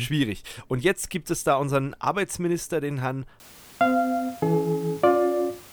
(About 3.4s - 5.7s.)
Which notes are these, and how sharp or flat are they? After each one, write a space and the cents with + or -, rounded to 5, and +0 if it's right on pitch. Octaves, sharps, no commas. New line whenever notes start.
C4 -35 F5 -15
E3 +0 C#4 +10 G#4 +45
C#4 -5 F4 +25 D5 +0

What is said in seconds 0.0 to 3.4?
schwierig. Und jetzt gibt es da unseren Arbeitsminister, den Herrn